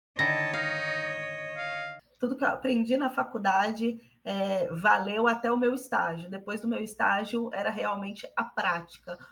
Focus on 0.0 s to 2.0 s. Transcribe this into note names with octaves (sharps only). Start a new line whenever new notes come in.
D3 D#3 E4 C#5 D#5 A5 A#6
D#4 F5
F5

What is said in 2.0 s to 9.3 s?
tudo que eu aprendi na faculdade é, valeu até o meu estágio. Depois do meu estágio, era realmente a prática.